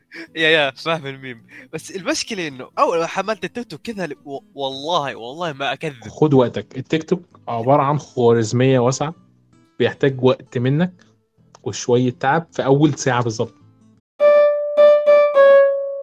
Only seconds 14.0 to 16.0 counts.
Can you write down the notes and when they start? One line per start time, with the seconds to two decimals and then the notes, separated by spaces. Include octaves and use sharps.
14.21 D5
14.78 D5
15.07 D5
15.35 C#5